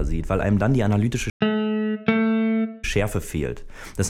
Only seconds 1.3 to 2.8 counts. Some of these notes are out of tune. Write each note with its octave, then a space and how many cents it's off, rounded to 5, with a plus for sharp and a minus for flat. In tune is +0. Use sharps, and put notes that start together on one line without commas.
A3 -40
A3 +20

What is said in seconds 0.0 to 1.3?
sieht, weil einem dann die analytische